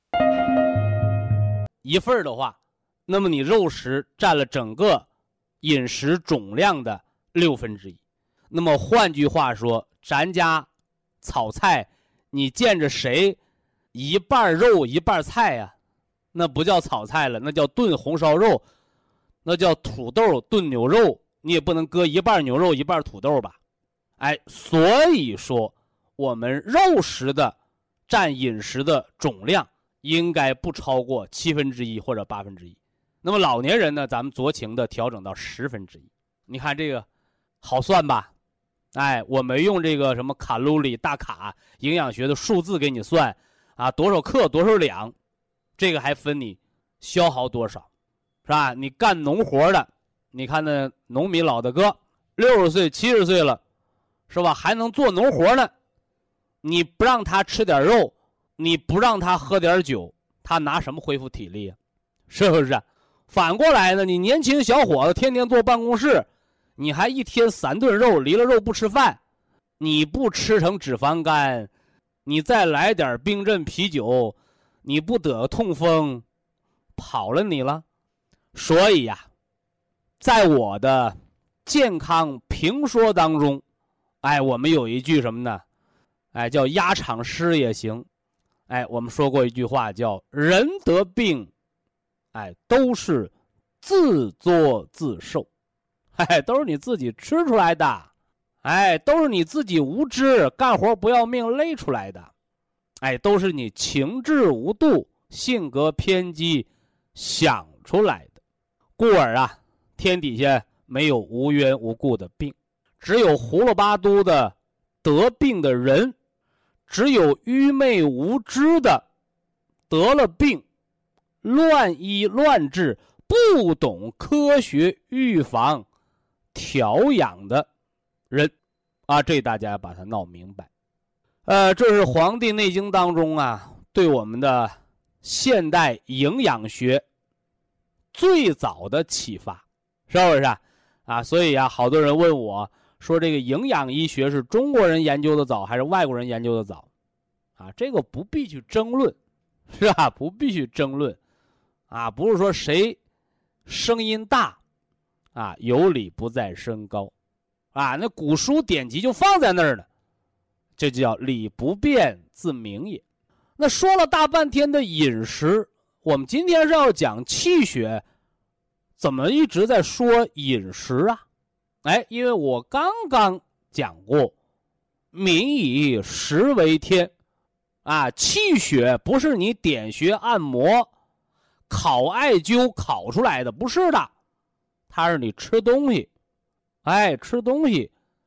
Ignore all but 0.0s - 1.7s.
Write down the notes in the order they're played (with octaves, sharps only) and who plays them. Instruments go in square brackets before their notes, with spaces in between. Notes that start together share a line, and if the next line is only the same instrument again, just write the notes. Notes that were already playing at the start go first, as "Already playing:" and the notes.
[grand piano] F5
[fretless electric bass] C4 [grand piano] D#5
[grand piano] F5
[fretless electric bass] C4
[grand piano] D#5
[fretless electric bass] G#2
G#2
G#2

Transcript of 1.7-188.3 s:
一份的话，那么你肉食占了整个饮食总量的六分之一。那么换句话说，咱家炒菜，你见着谁一半肉一半菜呀？那不叫炒菜了，那叫炖红烧肉，那叫土豆炖牛肉。你也不能搁一半牛肉一半土豆吧？哎，所以说，我们肉食的占饮食的总量应该不超过七分之一或者八分之一。那么老年人呢，咱们酌情的调整到十分之一。你看这个好算吧？哎，我没用这个什么卡路里大卡营养学的数字给你算啊，多少克多少两，这个还分你消耗多少，是吧？你干农活的，你看那农民老大哥六十岁七十岁了。是吧？还能做农活呢，你不让他吃点肉，你不让他喝点酒，他拿什么恢复体力啊？是不是？反过来呢？你年轻小伙子天天坐办公室，你还一天三顿肉，离了肉不吃饭，你不吃成脂肪肝，你再来点冰镇啤酒，你不得痛风，跑了你了。所以呀，在我的健康评说当中，哎，我们有一句什么呢？哎，叫压场诗也行。哎，我们说过一句话，叫“人得病，哎，都是自作自受”，哎，都是你自己吃出来的，哎，都是你自己无知干活不要命累出来的，哎，都是你情志无度、性格偏激想出来的。故而啊，天底下没有无缘无故的病，只有胡了八嘟的得病的人。只有愚昧无知的得了病，乱医乱治，不懂科学预防、调养的人，啊，这大家把它闹明白。呃，这是《黄帝内经》当中啊，对我们的现代营养学最早的启发，是不是啊？啊，所以啊，好多人问我。说这个营养医学是中国人研究的早还是外国人研究的早？啊，这个不必去争论，是吧？不必去争论，啊，不是说谁声音大，啊，有理不在声高，啊，那古书典籍就放在那儿呢，这就叫理不辩自明也。那说了大半天的饮食，我们今天是要讲气血，怎么一直在说饮食啊？哎，因为我刚刚讲过，民以食为天，啊，气血不是你点穴按摩、烤艾灸烤出来的，不是的，它是你吃东西，哎，吃东西，